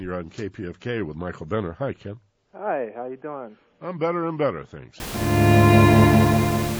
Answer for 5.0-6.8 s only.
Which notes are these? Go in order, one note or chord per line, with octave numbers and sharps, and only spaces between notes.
D2 G#2 F4